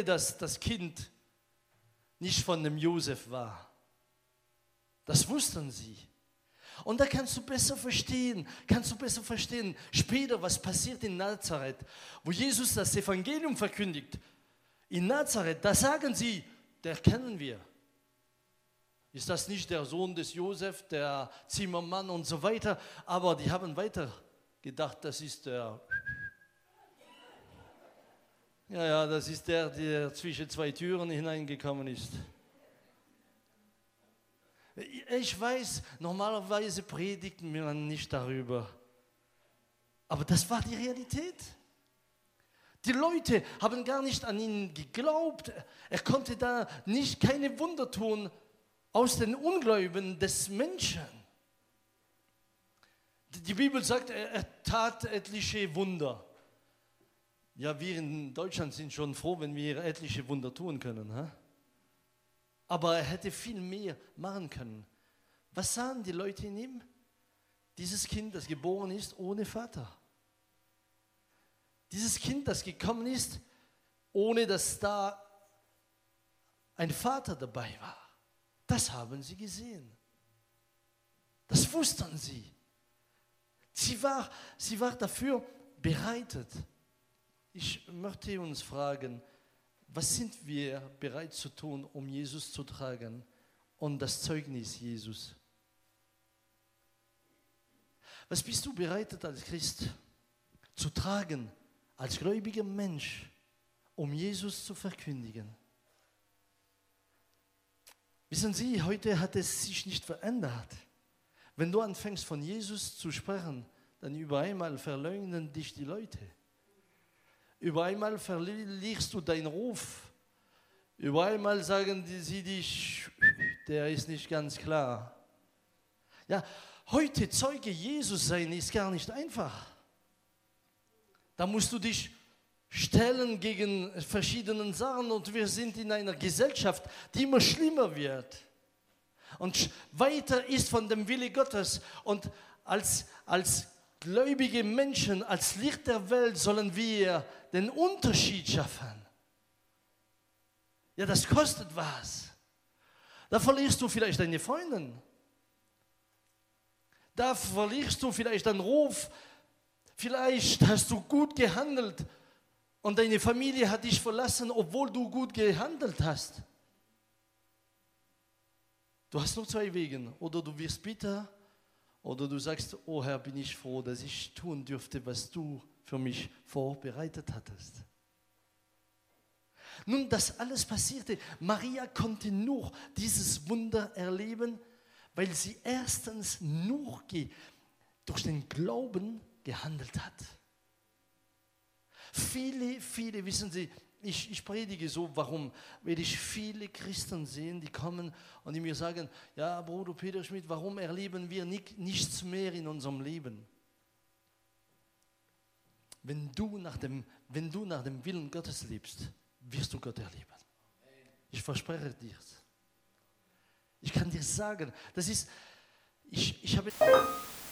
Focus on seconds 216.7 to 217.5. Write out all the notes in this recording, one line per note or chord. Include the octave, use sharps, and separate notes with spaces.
D#5
C5
D#6